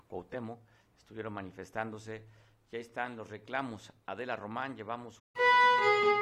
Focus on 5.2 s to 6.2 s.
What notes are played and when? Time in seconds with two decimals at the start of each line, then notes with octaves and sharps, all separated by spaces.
5.38 B4
5.81 G#4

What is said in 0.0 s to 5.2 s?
Cuauhtémoc estuvieron manifestándose. Ya están los reclamos. Adela Román, llevamos